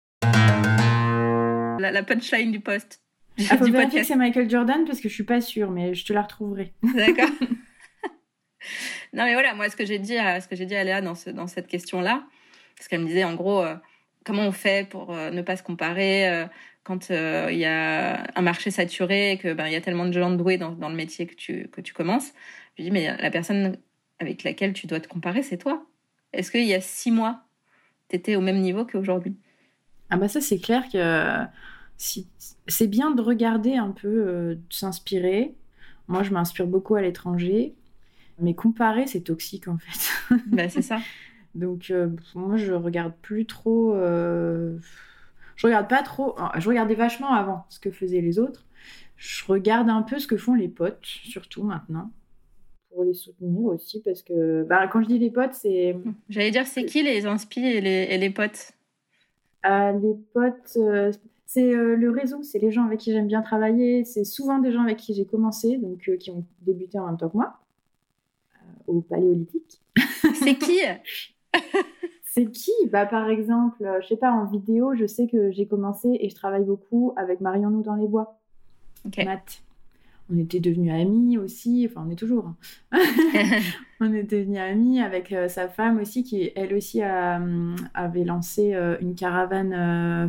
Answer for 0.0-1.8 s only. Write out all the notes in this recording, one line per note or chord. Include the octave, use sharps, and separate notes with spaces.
A#2
A2
G#2
A2
A#2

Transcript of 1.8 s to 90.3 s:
la punchline du poste. Il faut vérifier que c'est Michael Jordan parce que je suis pas sûre, mais je te la retrouverai. D'accord. non mais voilà, moi ce que j'ai dit à ce que j'ai dit à Léa dans, ce, dans cette question-là, parce qu'elle me disait en gros euh, comment on fait pour euh, ne pas se comparer, euh, quand il y a un marché saturé et que ben il y a tellement de gens doués dans, dans le métier que tu que tu commences, je dis mais la personne avec laquelle tu dois te comparer, c'est toi. Est-ce qu'il y a six mois, tu étais au même niveau qu'aujourd'hui? Ah bah ça c'est clair que si... c'est bien de regarder un peu, euh, de s'inspirer. Moi je m'inspire beaucoup à l'étranger, mais comparer c'est toxique en fait. bah c'est ça. Donc euh, moi je regarde plus trop. Euh... Je regarde pas trop. Je regardais vachement avant ce que faisaient les autres. Je regarde un peu ce que font les potes, surtout maintenant, pour les soutenir aussi, parce que bah, quand je dis les potes, c'est. J'allais dire c'est qui les inspi et les, et les potes? Euh, Les potes, c'est le réseau, c'est les gens avec qui j'aime bien travailler. C'est souvent des gens avec qui j'ai commencé, donc qui ont débuté en même temps que moi, au paléolithique. C'est qui? C'est qui? Bah par exemple, euh, je sais pas, en vidéo, je sais que j'ai commencé et je travaille beaucoup avec Marion Nous dans les bois. Ok. Matt. On était devenus amis aussi, enfin on est toujours. hein. on est devenus amis avec euh, sa femme aussi, qui elle aussi a, hum, avait lancé euh, une caravane euh,